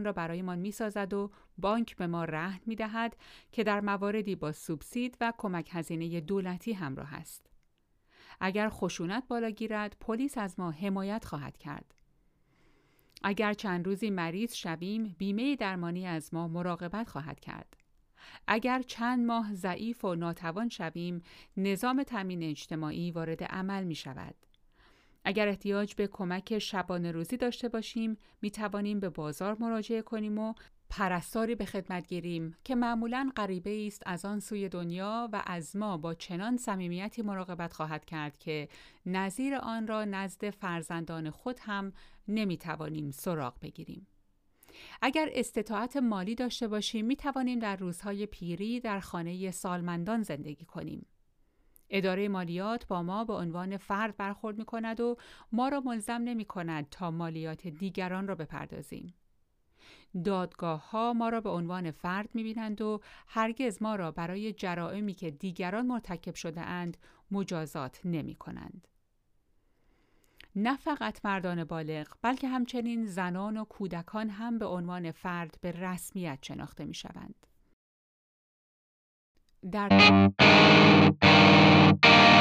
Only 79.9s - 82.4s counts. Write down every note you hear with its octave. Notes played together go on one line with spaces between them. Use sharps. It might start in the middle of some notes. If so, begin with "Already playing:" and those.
Already playing: G2
G#4
G2 D#3 G#3
G2 D#3
G2 D#3 A#3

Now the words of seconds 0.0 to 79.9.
را برایمان می سازد و بانک به ما رهن می دهد که در مواردی با سوبسید و کمک هزینه دولتی همراه است. اگر خشونت بالا گیرد، پلیس از ما حمایت خواهد کرد. اگر چند روزی مریض شویم، بیمه درمانی از ما مراقبت خواهد کرد. اگر چند ماه ضعیف و ناتوان شویم، نظام تامین اجتماعی وارد عمل می شود. اگر احتیاج به کمک شبانه روزی داشته باشیم می توانیم به بازار مراجعه کنیم و پرستاری به خدمت گیریم که معمولا غریبه است از آن سوی دنیا و از ما با چنان صمیمیتی مراقبت خواهد کرد که نظیر آن را نزد فرزندان خود هم نمی‌توانیم سراغ بگیریم. اگر استطاعت مالی داشته باشیم می توانیم در روزهای پیری در خانه سالمندان زندگی کنیم. اداره مالیات با ما به عنوان فرد برخورد می کند و ما را ملزم نمی کند تا مالیات دیگران را بپردازیم. دادگاه ها ما را به عنوان فرد می بینند و هرگز ما را برای جرائمی که دیگران مرتکب شده اند مجازات نمی کنند. نه فقط مردان بالغ بلکه همچنین زنان و کودکان هم به عنوان فرد به رسمیت شناخته می شوند. در